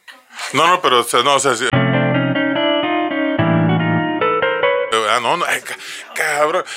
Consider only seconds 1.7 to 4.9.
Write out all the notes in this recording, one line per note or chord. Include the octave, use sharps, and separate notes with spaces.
C3 F3 A3 C#4
C4 D4
C#4 D#4
C#4 D#4
D4 E4
D#4 F4
C#4 D#4
A2 E3 G3 A#3 D4 E4
F#4
D#4 F4
A4 B4
A#4 C5
B4 C#5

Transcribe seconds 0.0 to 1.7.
No, no, pero no, o sea,